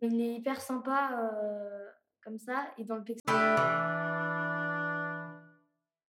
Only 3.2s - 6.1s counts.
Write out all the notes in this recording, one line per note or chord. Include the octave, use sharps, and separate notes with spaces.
A3 D4 E4 G4
E3